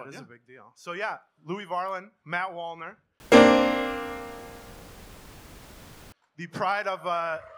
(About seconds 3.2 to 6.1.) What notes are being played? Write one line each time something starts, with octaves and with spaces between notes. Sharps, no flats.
A#3 C4 D4